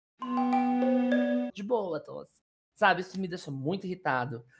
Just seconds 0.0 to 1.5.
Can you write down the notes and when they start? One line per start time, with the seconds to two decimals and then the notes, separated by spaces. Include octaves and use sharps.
0.22 B3 C6
0.37 G5
0.53 G5
0.82 C5
1.12 D5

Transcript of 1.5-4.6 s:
de boa, tão assim. Sabe? Isso me deixa muito irritado,